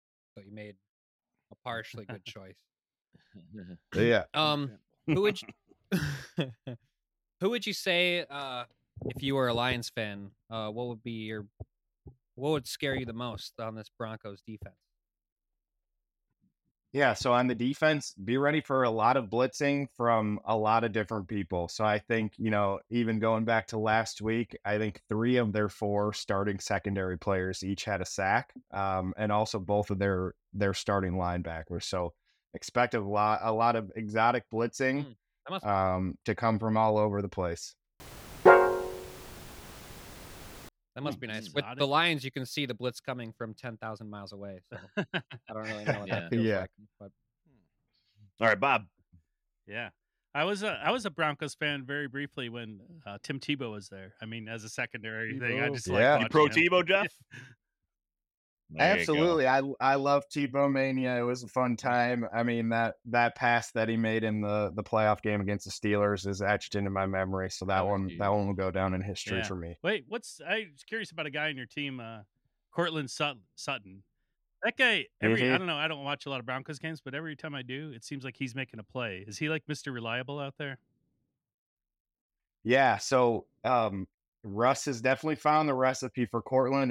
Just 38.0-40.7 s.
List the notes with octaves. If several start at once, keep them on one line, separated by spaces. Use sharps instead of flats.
F#4 G#4 A#4 C5 C#5 F5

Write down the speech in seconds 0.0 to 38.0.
So you made a partially good choice. Yeah. Um. Who would you, who would you say uh if you were a Lions fan? Uh, what would be your what would scare you the most on this Broncos defense? Yeah, so on the defense, be ready for a lot of blitzing from a lot of different people. So I think, you know, even going back to last week, I think three of their four starting secondary players each had a sack, um, and also both of their their starting linebackers. So expect a lot a lot of exotic blitzing Hmm, That must um, to come from all over the place.